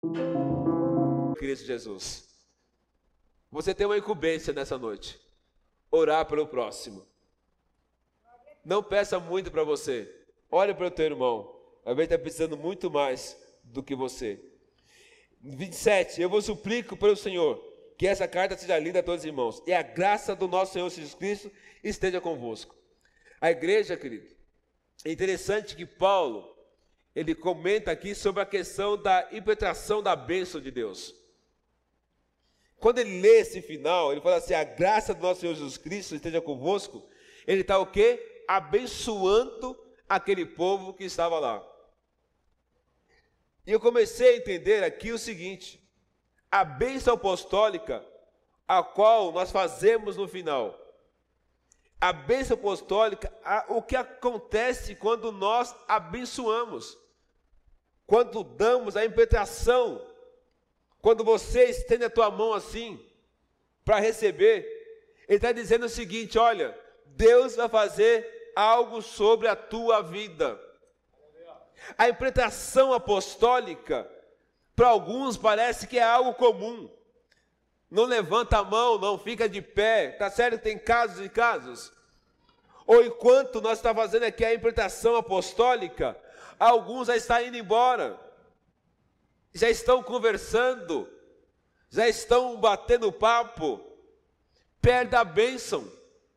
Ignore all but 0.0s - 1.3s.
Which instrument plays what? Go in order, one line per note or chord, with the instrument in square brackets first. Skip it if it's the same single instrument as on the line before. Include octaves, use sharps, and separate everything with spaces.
[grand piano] E3
C4
C#3
E2
E3
C4
C#3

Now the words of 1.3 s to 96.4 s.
Cristo Jesus. Você tem uma incumbência nessa noite. Orar pelo próximo. Não peça muito para você. Olhe para o teu irmão. Ele está precisando muito mais do que você. 27. Eu vos suplico pelo Senhor que essa carta seja lida a todos os irmãos. E a graça do nosso Senhor Jesus Cristo esteja convosco. A igreja, querido, é interessante que Paulo, ele comenta aqui sobre a questão da impetração da bênção de Deus. Quando ele lê esse final, ele fala assim: a graça do nosso Senhor Jesus Cristo esteja convosco. Ele está o quê? Abençoando aquele povo que estava lá. E eu comecei a entender aqui o seguinte: a bênção apostólica, a qual nós fazemos no final, a bênção apostólica, a, o que acontece quando nós abençoamos, quando damos a impetração, quando você estende a tua mão assim, para receber, ele está dizendo o seguinte: olha, Deus vai fazer algo sobre a tua vida. A interpretação apostólica, para alguns parece que é algo comum. Não levanta a mão, não fica de pé. Tá certo tem casos e casos. Ou enquanto nós estamos tá fazendo aqui a interpretação apostólica, alguns já estão indo embora. Já estão conversando, já estão batendo papo, perde a bênção.